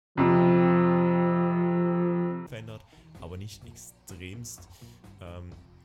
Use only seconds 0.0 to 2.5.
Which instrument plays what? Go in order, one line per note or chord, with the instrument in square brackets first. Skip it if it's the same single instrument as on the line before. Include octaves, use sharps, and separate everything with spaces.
[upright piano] F2 C3 [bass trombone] F3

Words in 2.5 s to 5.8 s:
verändert, aber nicht extremst. Ähm,